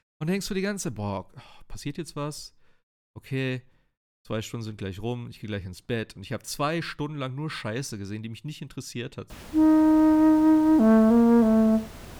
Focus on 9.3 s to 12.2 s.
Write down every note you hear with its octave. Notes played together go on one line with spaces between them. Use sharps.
D#4
A3
A#3
A3